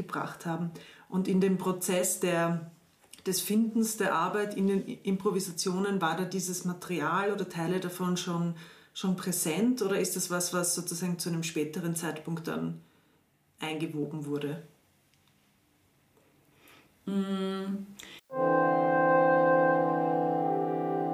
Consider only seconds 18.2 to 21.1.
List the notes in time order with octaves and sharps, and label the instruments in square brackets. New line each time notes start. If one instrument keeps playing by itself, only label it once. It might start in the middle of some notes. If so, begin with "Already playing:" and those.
[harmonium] D3 E3 C4 [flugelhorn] C5
[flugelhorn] G4